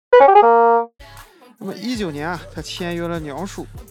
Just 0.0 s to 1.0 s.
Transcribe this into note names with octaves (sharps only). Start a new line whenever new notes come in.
B4
C#4
G4
G#4
A#3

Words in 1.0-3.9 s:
那么一九年啊，他签约了鸟叔，